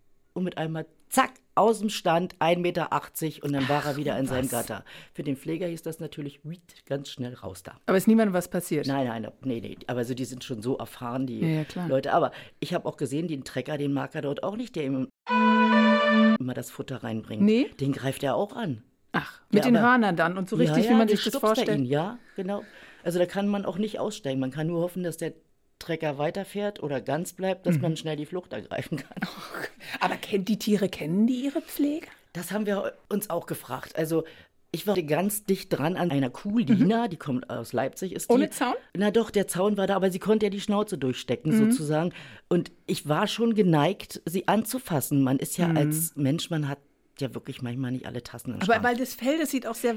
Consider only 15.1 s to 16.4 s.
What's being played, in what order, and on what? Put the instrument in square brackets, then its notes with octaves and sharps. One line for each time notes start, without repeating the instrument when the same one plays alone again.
[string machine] A3 [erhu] B4
[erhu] D5